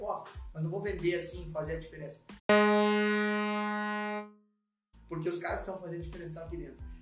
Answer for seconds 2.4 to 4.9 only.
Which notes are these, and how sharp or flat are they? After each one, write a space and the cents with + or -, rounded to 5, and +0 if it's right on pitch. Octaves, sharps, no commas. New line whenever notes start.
G#3 +10 D#5 +0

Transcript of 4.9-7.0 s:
Porque os caras estão fazendo a diferença aqui dentro.